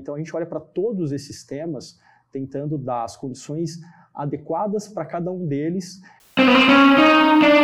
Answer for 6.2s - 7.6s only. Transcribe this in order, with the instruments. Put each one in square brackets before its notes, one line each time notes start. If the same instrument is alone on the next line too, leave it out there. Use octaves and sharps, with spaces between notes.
[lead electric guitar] C4
B3
C4
C#4
D#4
D4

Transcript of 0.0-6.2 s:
Então, a gente olha para todos esses temas, tentando dar as condições adequadas para cada um deles